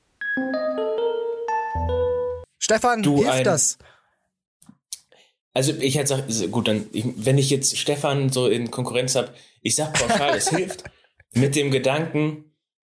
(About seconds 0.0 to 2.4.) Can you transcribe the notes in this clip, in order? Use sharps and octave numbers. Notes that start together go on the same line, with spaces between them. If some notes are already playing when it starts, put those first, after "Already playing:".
G#6
C4
D#5
A4
A#4
A5
E2
B4